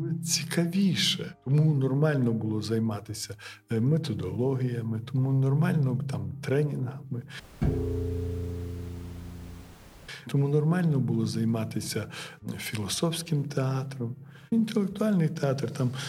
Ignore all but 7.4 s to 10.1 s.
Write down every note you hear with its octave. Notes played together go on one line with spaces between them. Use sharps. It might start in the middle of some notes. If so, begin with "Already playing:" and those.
A#1 F2